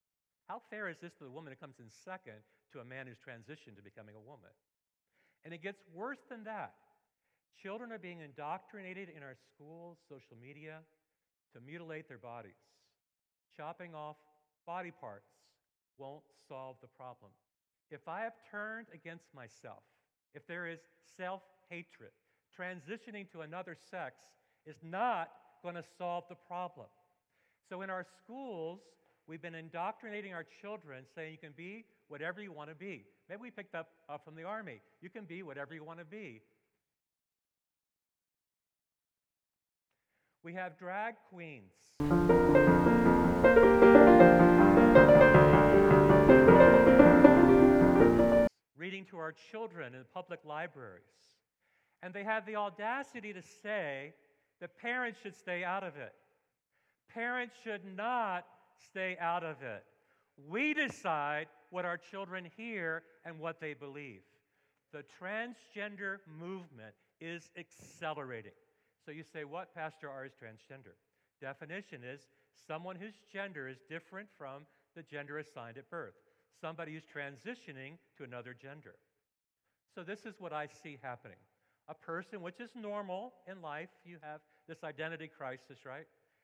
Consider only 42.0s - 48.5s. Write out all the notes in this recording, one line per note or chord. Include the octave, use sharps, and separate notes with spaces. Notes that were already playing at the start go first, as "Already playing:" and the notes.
Already playing: D3
F3
F2 A#4
D3
C5
F2
A#3
F2
F2
A#3 C5
A#4
A#3 G4
A#3 G4
D4
A#3
F4
F3 C5
F3
G2
A#3
D2 C5
D5
D2
C5
D2
D2
G3
D2
D2 D5
C3 C5
F2 A#4
D5
C5
A#3
C5
A#3 C4
D4
F2
C4
C3 D4
F4
C3
G4
C3
F2
G4
A#2 A#4
A#2 D5
D5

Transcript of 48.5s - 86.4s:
reading to our children in public libraries. And they have the audacity to say that parents should stay out of it. Parents should not stay out of it. We decide what our children hear and what they believe. The transgender movement is accelerating. So you say, what, Pastor R, is transgender? Definition is someone whose gender is different from the gender assigned at birth, somebody who's transitioning to another gender. So this is what I see happening. A person, which is normal in life, you have this identity crisis, right?